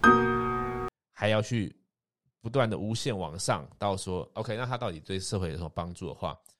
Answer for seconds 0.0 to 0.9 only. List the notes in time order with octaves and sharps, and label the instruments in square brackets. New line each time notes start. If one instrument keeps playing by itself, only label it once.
[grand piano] B2 A#3 D#6 G6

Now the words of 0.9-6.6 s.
还要去 不断的无限往上，到说 OK，那他到底对社会有什么帮助的话，